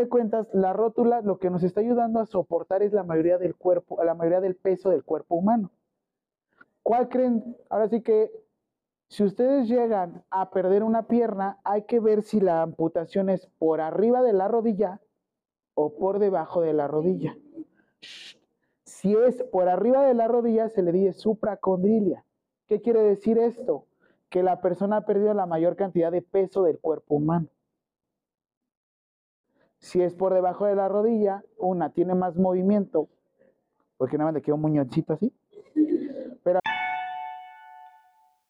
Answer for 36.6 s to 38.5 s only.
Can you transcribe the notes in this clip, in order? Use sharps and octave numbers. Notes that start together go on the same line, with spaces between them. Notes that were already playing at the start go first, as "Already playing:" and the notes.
F#5 A5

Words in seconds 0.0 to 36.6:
de cuentas la rótula lo que nos está ayudando a soportar es la mayoría del cuerpo, la mayoría del peso del cuerpo humano. ¿Cuál creen? Ahora sí que si ustedes llegan a perder una pierna, hay que ver si la amputación es por arriba de la rodilla o por debajo de la rodilla. Si es por arriba de la rodilla, se le dice supracondrilia. ¿Qué quiere decir esto? Que la persona ha perdido la mayor cantidad de peso del cuerpo humano. Si es por debajo de la rodilla, una tiene más movimiento, porque nada más le queda un muñoncito así, pero